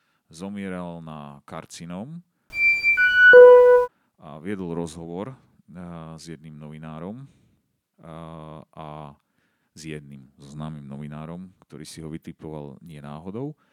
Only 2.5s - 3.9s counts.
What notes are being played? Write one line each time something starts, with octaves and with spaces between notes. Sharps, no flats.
D7
F#6
B4